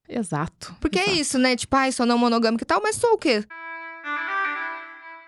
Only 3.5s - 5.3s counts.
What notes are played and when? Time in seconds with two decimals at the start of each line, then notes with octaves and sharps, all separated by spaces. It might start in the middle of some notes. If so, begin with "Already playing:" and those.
Already playing: E4
4.04 D4
4.16 E4
4.28 G4
4.45 D4
4.56 E4
5.01 E4